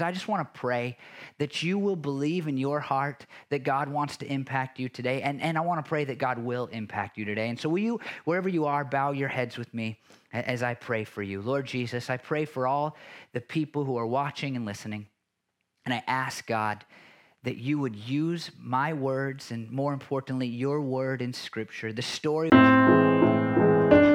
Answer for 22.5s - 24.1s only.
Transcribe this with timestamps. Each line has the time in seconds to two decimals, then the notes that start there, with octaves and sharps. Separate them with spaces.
22.52 A2 C4
22.87 E3 G#3
23.22 A2
23.56 E3 G#3
23.91 D4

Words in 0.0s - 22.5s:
I just want to pray that you will believe in your heart that God wants to impact you today. And, and I want to pray that God will impact you today. And so, will you, wherever you are, bow your heads with me as I pray for you. Lord Jesus, I pray for all the people who are watching and listening. And I ask God that you would use my words and more importantly, your word in Scripture, the story